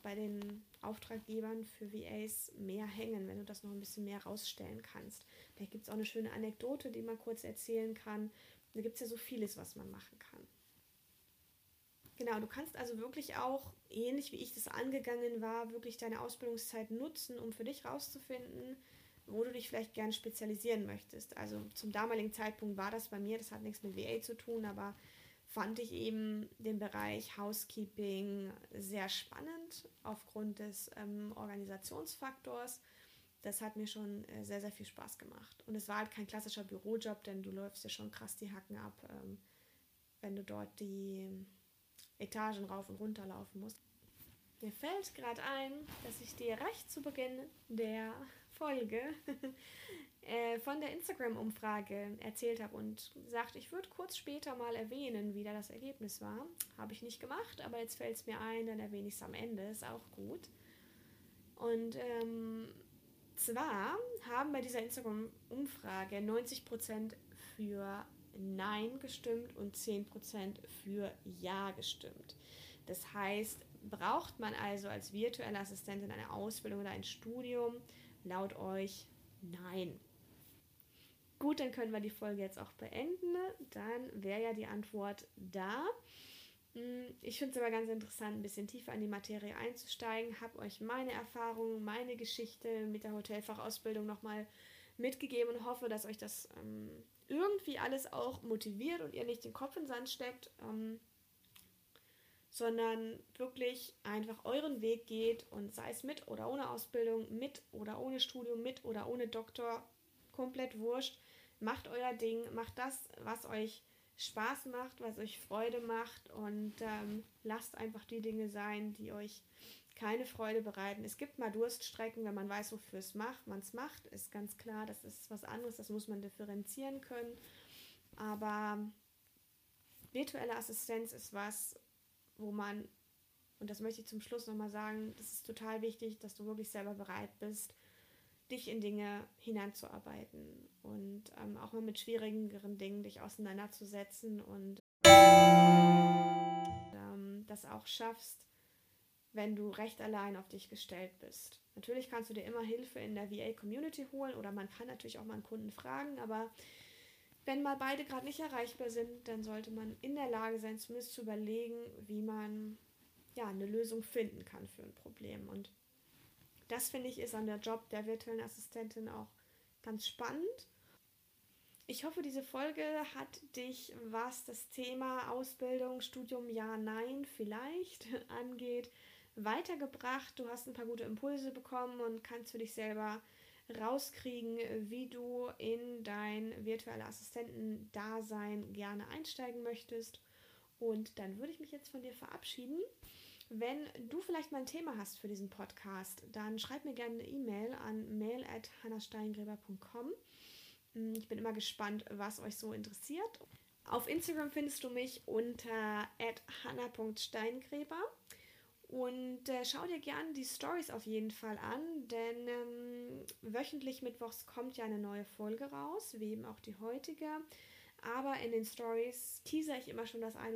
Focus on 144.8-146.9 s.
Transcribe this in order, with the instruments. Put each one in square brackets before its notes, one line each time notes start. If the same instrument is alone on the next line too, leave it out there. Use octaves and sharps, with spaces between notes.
[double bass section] F3 [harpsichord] E4 [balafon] D5 [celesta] G5 C#7 F#7